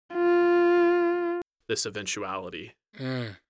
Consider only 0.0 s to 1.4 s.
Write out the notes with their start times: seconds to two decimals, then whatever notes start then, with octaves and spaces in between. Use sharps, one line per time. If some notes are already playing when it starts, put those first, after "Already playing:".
0.15 F4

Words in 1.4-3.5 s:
this eventuality. Mm.